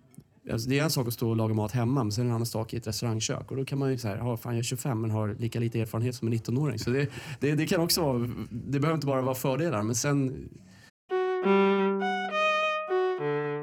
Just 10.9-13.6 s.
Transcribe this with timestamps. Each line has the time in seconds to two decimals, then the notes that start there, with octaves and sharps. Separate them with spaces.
11.10 F#4
11.44 G3
12.01 F#5
12.32 D#5
12.89 F#4
13.22 D3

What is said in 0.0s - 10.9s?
alltså det är en sak att stå och laga mat hemma, men sen är det en annan sak i ett restaurangkök. Och då kan man ju så här, ja, fan jag är 25 men har lika lite erfarenhet som en 19-åring. Så det, det, det kan också vara, det behöver inte bara vara fördelar, men sen...